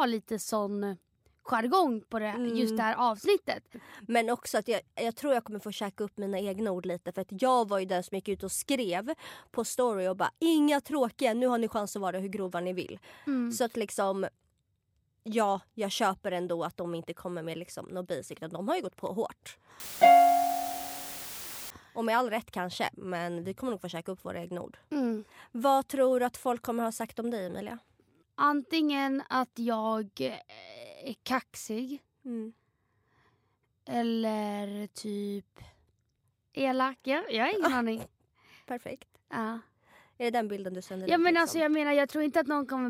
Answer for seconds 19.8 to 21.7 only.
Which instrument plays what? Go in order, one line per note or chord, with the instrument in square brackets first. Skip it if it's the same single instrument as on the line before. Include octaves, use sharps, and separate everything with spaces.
[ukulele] C#4 F5 F#5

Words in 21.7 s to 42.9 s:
Och med all rätt kanske, men vi kommer nog få käka upp våra egna ord. Mm. Vad tror du att folk kommer ha sagt om dig Emilia? Antingen att jag eh, är kaxig Mm. eller typ elak. Jag, jag har ingen aning. Perfekt. Ja. Är det den bilden du sänder ja men liksom? alltså jag menar jag tror inte att någon kommer